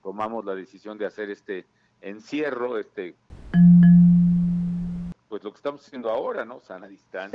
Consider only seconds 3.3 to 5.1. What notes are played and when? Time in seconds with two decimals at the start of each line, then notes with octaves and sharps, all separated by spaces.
3.54 F3
3.83 F3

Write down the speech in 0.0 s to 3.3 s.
Tomamos la decisión de hacer este encierro, este,